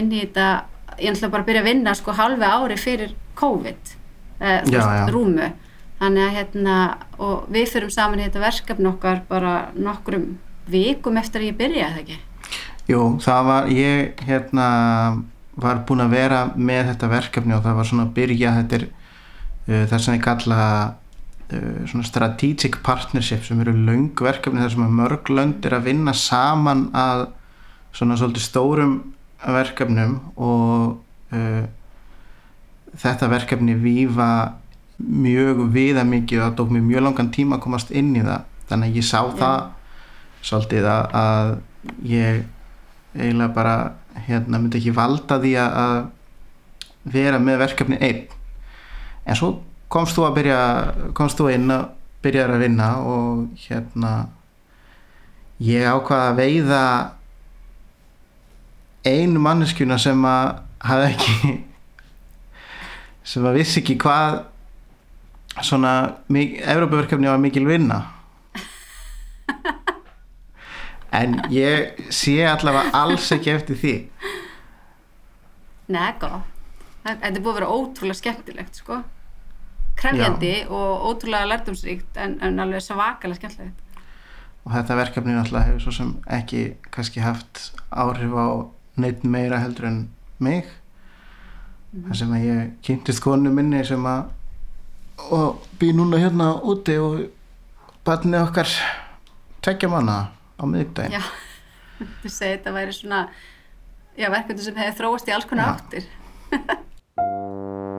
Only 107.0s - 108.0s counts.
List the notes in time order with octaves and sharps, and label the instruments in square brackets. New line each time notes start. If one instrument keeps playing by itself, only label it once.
[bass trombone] G2 [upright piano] F5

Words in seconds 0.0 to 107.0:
inn í þetta ég ætla bara að byrja að vinna sko halvi ári fyrir COVID uh, Já, já. rúmu. Þannig að hérna og við fyrum saman í þetta verkefni okkar bara nokkrum vikum eftir að ég byrja það ekki Jú, það var, ég hérna var búin að vera með þetta verkefni og það var svona að byrja þetta er uh, það sem ég kalla uh, svona strategic partnership sem eru löng verkefni þar sem mörg lönd er að vinna saman að svona svolítið stórum verkefnum og uh, þetta verkefni vífa mjög viða mikið og það tók mér mjög langan tíma að komast inn í það. Þannig að ég sá það svolítið að, að ég eiginlega bara hérna myndi ekki valda því að vera með verkefni einn. En svo komst þú að byrja komst þú inn að byrja að vinna og hérna ég ákvaða að veiða einu manneskjuna sem að hafði ekki sem að vissi ekki hvað svona Evrópaverkefni var mikil vinna en ég sé allavega alls ekki eftir því gott. Það- Þetta er búið að vera ótrúlega skemmtilegt, sko. Krefjandi og ótrúlega lærdomsríkt en, en alveg svakalega skemmtilegt. og þetta verkefni náttúrulega hefur svo sem ekki kannski haft áhrif á neitt meira heldur en mig þar sem að ég kynntist konu minni sem að og bý núna hérna úti og barnið okkar tekja manna á miðvikdægin Já, þú segir þetta væri svona, já, verkefni sem hefur þróast í alls konar áttir.